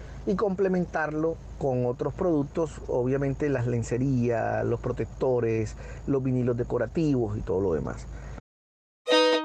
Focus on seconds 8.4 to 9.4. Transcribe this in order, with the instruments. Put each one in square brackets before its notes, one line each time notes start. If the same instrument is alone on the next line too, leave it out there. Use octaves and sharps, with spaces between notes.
[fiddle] D#4 D#5 [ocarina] B4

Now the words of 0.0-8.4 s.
y complementarlo con otros productos, obviamente las lencerías, los protectores, los vinilos decorativos y todo lo demás.